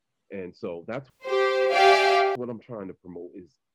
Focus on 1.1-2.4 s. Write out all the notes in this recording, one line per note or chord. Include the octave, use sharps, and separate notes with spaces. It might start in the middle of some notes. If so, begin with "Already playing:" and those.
G4 C5
G4 D5 E5 F5 G5 G#5